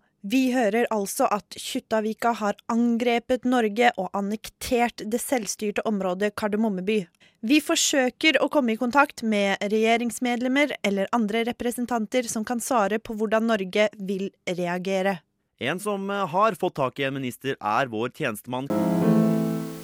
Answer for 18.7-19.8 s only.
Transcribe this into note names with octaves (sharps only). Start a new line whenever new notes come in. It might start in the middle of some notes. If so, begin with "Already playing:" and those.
Already playing: G#2 F3 G#3 C4 E4
E3 A3 C4